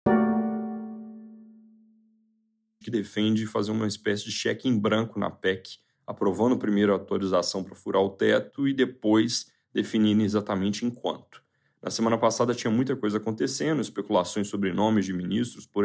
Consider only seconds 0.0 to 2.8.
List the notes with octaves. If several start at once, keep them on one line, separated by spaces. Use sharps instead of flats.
A3 A#3 F#4 G4 A#4 D5